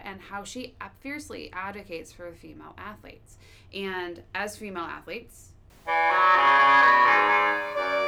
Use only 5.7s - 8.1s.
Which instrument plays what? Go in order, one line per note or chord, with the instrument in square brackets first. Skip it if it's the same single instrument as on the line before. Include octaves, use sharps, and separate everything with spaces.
[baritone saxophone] E3 [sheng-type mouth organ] D5
[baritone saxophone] F#3
C#3
C#3
B2
G#2
G#2
[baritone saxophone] F#2 [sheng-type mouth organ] D5